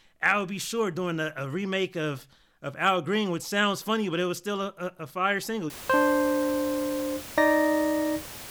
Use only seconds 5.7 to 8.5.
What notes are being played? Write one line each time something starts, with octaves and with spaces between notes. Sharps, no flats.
D4 C5
D#4 D5 A#6